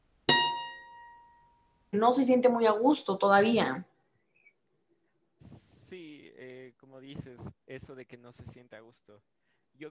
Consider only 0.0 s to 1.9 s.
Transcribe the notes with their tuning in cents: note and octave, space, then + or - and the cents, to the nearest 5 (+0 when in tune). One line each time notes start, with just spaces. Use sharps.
A#5 +25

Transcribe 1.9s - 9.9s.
no se siente muy a gusto todavía? Sí, eh, como dices, eso de que no se siente a gusto. Yo